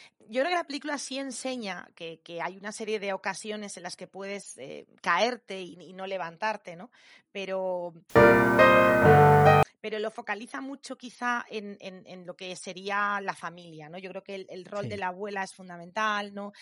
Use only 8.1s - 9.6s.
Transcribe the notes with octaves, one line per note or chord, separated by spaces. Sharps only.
C2 A#2 G3 A#3 A#4 D5
C5 D#5
G2 D3 A3
D#5 G5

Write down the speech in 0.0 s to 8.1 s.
yo creo que la película sí enseña que, hay una serie de ocasiones en las que puedes eh, caerte y, no levantarte, ¿no? Pero,